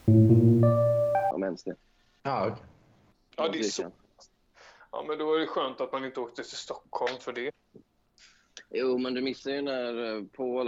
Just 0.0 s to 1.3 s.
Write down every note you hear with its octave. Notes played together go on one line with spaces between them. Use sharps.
A2
A#2
D5
G5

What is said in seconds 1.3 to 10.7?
om ens det. Ja, okej. Ja, det är så. Ja, men då är det skönt att man inte åkte till Stockholm för det. Jo, men du missar ju när eh, Paul,